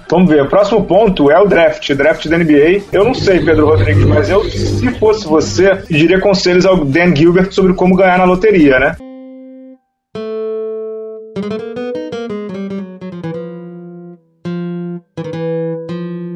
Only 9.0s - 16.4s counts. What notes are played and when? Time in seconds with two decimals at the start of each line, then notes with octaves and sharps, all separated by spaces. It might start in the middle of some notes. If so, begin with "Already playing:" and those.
Already playing: C4
10.15 A3
11.36 G3
11.43 G#3
11.51 A3
11.59 A#3
11.76 B3
11.95 D#4
12.12 A#3
12.30 G#3
12.49 F#3
12.54 G3
12.70 G3
12.78 F#3
13.01 F#3
13.12 F3
13.24 E3
13.34 F3
14.45 F3
15.17 E3
15.24 D#3
15.33 E3
15.89 F3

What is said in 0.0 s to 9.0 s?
Vamos ver. O próximo ponto é o draft, draft da NBA. Eu não sei, Pedro Rodrigues, mas eu, se fosse você, diria conselho conselhos ao Dan Gilbert sobre como ganhar na loteria, né?